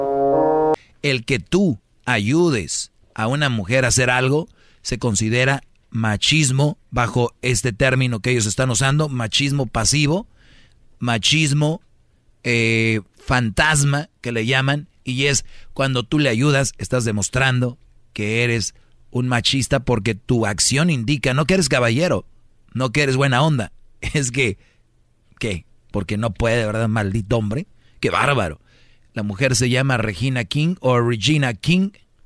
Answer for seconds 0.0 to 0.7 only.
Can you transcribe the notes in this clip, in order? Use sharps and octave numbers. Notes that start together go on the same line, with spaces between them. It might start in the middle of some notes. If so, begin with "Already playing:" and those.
Already playing: C#3
D#3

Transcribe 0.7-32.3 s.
El que tú ayudes a una mujer a hacer algo se considera machismo bajo este término que ellos están usando, machismo pasivo, machismo eh, fantasma que le llaman, y es cuando tú le ayudas, estás demostrando que eres un machista porque tu acción indica, no que eres caballero, no que eres buena onda, es que, ¿qué? Porque no puede, ¿verdad? Maldito hombre, qué bárbaro. La mujer se llama Regina King o Regina King,